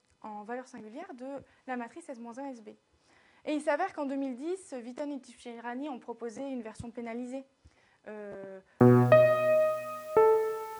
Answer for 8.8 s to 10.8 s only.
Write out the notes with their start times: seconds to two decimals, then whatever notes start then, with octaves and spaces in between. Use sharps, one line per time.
8.81 B2
9.12 D#5
10.17 A4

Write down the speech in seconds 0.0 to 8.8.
en, valeur singulière de la matrice S-1 SB. Et il s'avère qu'en 2010, Vitan et Tifchirani ont proposé une version pénalisée de,